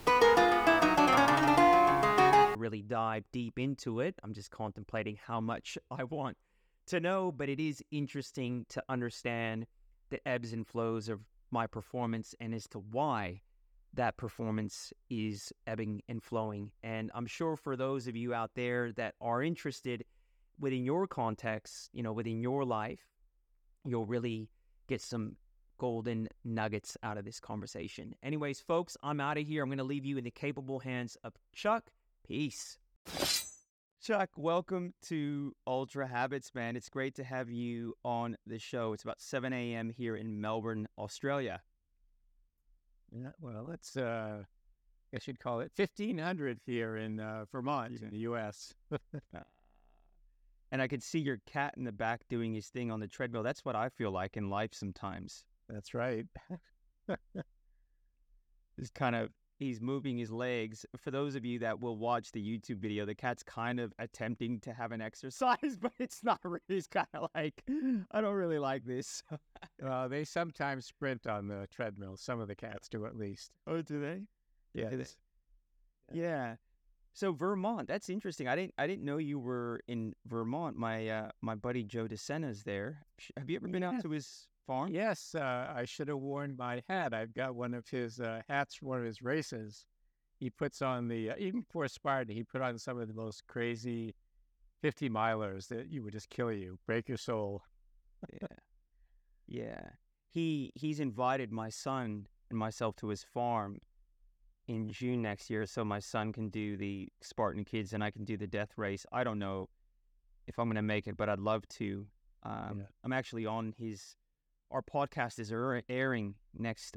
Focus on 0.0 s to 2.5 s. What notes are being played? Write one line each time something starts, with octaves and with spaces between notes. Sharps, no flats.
B3 B4
G#3 A#4
G#3 F4
B3
A#2 E4
F#3 D#4
F#3 D4
C4
A#2 C#4
C#3 D4
D#4
C#3 D4
B3 F4
F#3
C#3
G#3
C#3 F#4
G#3 G#4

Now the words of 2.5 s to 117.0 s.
really dive deep into it. I'm just contemplating how much I want to know, but it is interesting to understand the ebbs and flows of my performance and as to why that performance is ebbing and flowing. And I'm sure for those of you out there that are interested within your context, you know, within your life, you'll really get some golden nuggets out of this conversation. Anyways, folks, I'm out of here. I'm going to leave you in the capable hands of Chuck. Peace. Chuck, welcome to Ultra Habits, man. It's great to have you on the show. It's about 7 a.m. here in Melbourne, Australia. Yeah, well, it's, uh, I guess you'd call it 1500 here in uh, Vermont, in the U.S. and I could see your cat in the back doing his thing on the treadmill. That's what I feel like in life sometimes. That's right. Just kind of he's moving his legs. For those of you that will watch the YouTube video, the cat's kind of attempting to have an exercise, but it's not really. It's kind of like, I don't really like this. Uh, they sometimes sprint on the treadmill. Some of the cats do, at least. oh, do they? Yeah. they- Yeah. So Vermont, that's interesting. I didn't I didn't know you were in Vermont. My uh, my buddy Joe DeSena's there. Have you ever been Yeah. out to his farm? Yes, uh, I should have worn my hat. I've got one of his uh, hats from one of his races. He puts on the, uh, even for Spartan, he put on some of the most crazy 50 milers that you would just kill you, break your soul. yeah. Yeah. He he's invited my son and myself to his farm in June next year so my son can do the Spartan Kids and I can do the death race. I don't know if I'm going to make it, but I'd love to. Um, Yeah. I'm actually on his our podcast is airing next